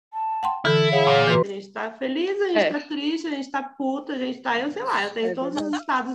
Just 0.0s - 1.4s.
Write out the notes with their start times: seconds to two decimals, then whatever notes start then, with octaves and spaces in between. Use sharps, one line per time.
0.13 A5
0.43 F#5 G5 C6
0.65 D3 E3 E4 A4
0.92 G#4 C#5 F5 F#5
1.07 A#2
1.27 E3 F#4 B4 C6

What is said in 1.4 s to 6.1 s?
gente está feliz, a gente está é. triste, a gente está puta, a gente está, eu sei lá, eu tenho é todos os estados